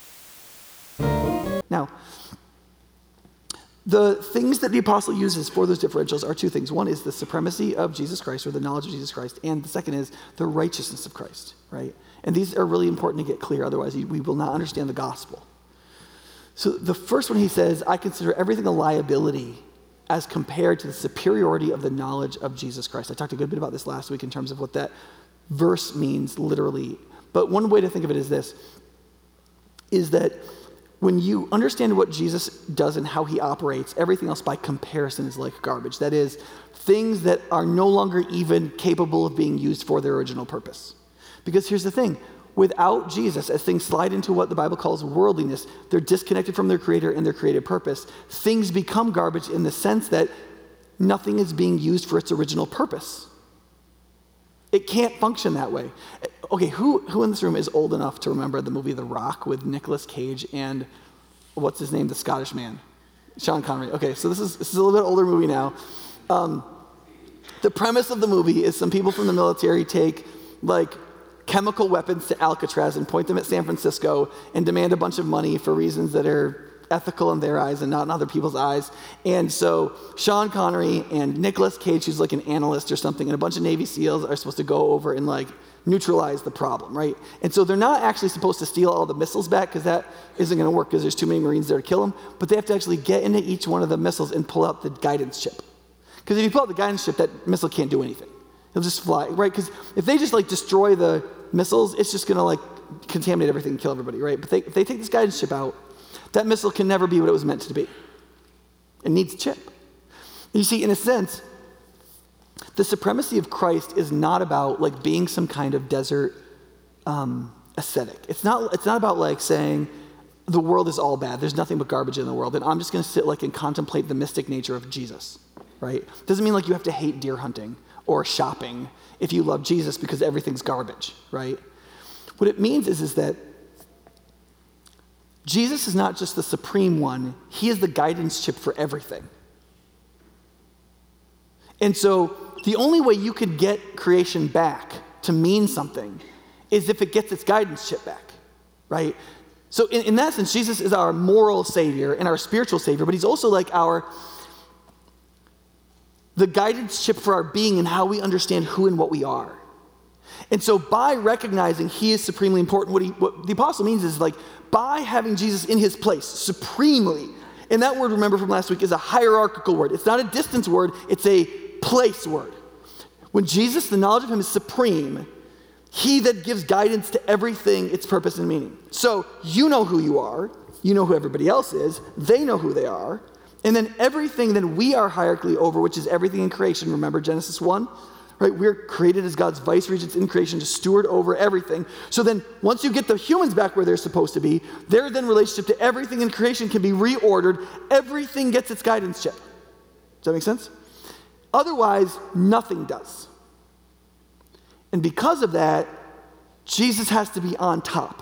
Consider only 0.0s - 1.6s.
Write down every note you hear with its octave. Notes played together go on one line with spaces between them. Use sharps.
D2 D3 A3 D4 F4 A#4
F3 D#4 F4
G3 C#5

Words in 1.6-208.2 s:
Now, the things that the apostle uses for those differentials are two things. One is the supremacy of Jesus Christ or the knowledge of Jesus Christ, and the second is the righteousness of Christ, right? And these are really important to get clear, otherwise, we will not understand the gospel. So the first one he says, I consider everything a liability as compared to the superiority of the knowledge of Jesus Christ. I talked a good bit about this last week in terms of what that verse means literally. But one way to think of it is this is that when you understand what Jesus does and how he operates, everything else by comparison is like garbage. That is, things that are no longer even capable of being used for their original purpose. Because here's the thing without Jesus, as things slide into what the Bible calls worldliness, they're disconnected from their creator and their created purpose. Things become garbage in the sense that nothing is being used for its original purpose. It can't function that way. Okay, who, who in this room is old enough to remember the movie The Rock with Nicolas Cage and what's his name, the Scottish man? Sean Connery. Okay, so this is, this is a little bit older movie now. Um, the premise of the movie is some people from the military take like chemical weapons to Alcatraz and point them at San Francisco and demand a bunch of money for reasons that are ethical in their eyes and not in other people's eyes. And so Sean Connery and Nicolas Cage, who's like an analyst or something, and a bunch of Navy SEALs are supposed to go over and like neutralize the problem, right? And so they're not actually supposed to steal all the missiles back because that isn't going to work because there's too many Marines there to kill them. But they have to actually get into each one of the missiles and pull out the guidance chip. Because if you pull out the guidance chip, that missile can't do anything. It'll just fly, right? Because if they just like destroy the missiles, it's just going to like contaminate everything and kill everybody, right? But they, if they take this guidance chip out, that missile can never be what it was meant to be. It needs a chip. You see, in a sense, the supremacy of Christ is not about like being some kind of desert um, ascetic. It's not, it's not about like saying the world is all bad. There's nothing but garbage in the world. And I'm just going to sit like and contemplate the mystic nature of Jesus, right? Doesn't mean like you have to hate deer hunting or shopping if you love Jesus because everything's garbage, right? What it means is, is that Jesus is not just the supreme one, he is the guidance chip for everything. And so the only way you could get creation back to mean something is if it gets its guidance chip back, right? So, in, in that sense, Jesus is our moral savior and our spiritual savior, but he's also like our the guidance chip for our being and how we understand who and what we are. And so, by recognizing he is supremely important, what, he, what the apostle means is like by having Jesus in his place supremely. And that word, remember from last week, is a hierarchical word. It's not a distance word, it's a place word. When Jesus, the knowledge of him is supreme, he that gives guidance to everything, its purpose and meaning. So you know who you are, you know who everybody else is, they know who they are. And then everything that we are hierarchically over, which is everything in creation, remember Genesis 1? Right? We're created as God's vice regents in creation to steward over everything. So then, once you get the humans back where they're supposed to be, their then relationship to everything in creation can be reordered. Everything gets its guidance chip. Does that make sense? Otherwise, nothing does. And because of that, Jesus has to be on top.